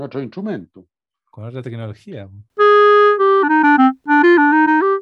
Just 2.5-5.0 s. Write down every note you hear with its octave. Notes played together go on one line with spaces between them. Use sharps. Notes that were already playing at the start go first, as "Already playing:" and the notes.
G#4
G4
D4
D#4
D4
C4
D4
F4
D4
D#4
D#4
G4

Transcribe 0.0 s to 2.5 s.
otro instrumento. Con otra tecnología.